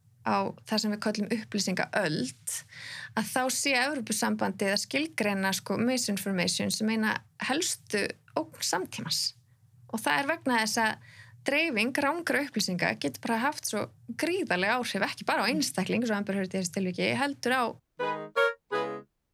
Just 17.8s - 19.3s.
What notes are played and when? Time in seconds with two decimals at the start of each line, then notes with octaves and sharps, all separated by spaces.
18.00 D#3 G#3 D#4 G#4 B4
18.36 A#4 C#5
18.71 C#3 G#3 B3 E4 G#4 B4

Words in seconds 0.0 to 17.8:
á það sem við kallum upplýsingaöld að þá sé Evropasambandið að skilgreina sko misinformation sem eina helstu ógn samtímas og það er vegna þess að dreifing rángra upplýsinga getur bara haft svo gríðarlega áhrif ekki bara á einstakling svo Amber Heard í þessu tilviki heldur á